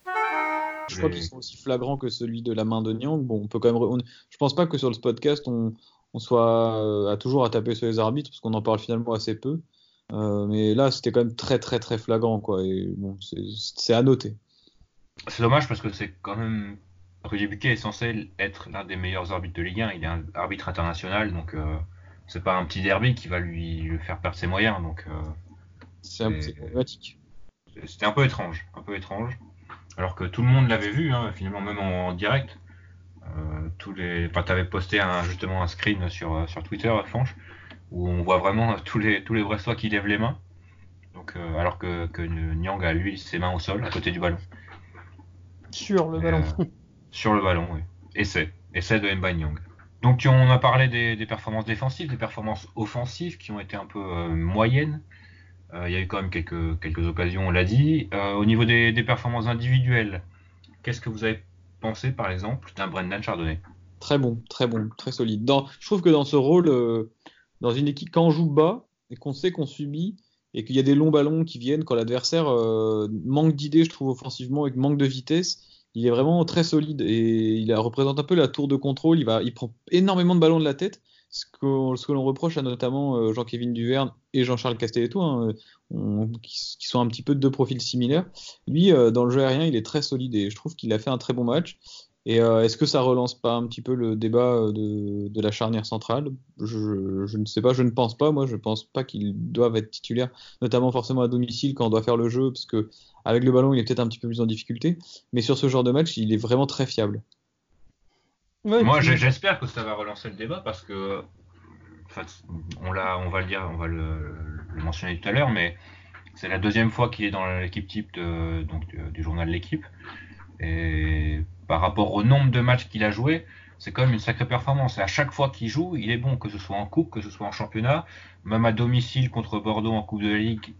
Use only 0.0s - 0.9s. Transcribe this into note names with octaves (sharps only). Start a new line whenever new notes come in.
F#4
A4
G5
D#4